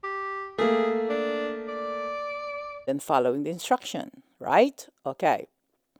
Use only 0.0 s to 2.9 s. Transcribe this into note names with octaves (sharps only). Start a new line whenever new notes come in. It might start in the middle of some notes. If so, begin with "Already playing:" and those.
G4
A3 A#3 G#4
D4
D5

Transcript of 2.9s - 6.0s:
and following the instruction, right? Okay.